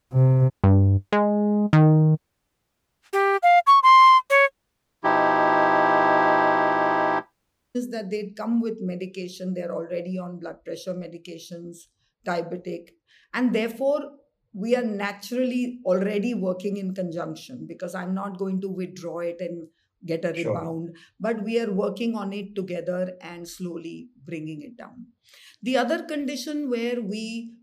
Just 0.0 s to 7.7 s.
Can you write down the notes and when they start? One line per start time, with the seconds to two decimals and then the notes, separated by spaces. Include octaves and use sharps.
0.13 C3
0.64 G2
1.12 G#3
1.73 D#3
3.13 G4
3.43 F5
3.67 C#6
3.83 C6
4.30 C#5
5.04 B2 F3 D#4 E4 G4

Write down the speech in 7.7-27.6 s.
is that they come with medication, they're already on blood pressure medications, diabetic, and therefore we are naturally already working in conjunction because I'm not going to withdraw it and get a sure. rebound, but we are working on it together and slowly bringing it down. The other condition where we